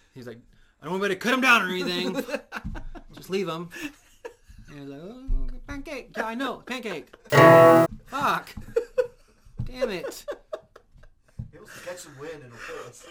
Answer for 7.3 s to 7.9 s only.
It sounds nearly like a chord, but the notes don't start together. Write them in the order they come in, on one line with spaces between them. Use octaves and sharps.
D3 B2 E3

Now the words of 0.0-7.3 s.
he's like, I don't want anybody to cut him down or anything. Just leave him. And he's like, oh, pancake. Yeah, I know, pancake.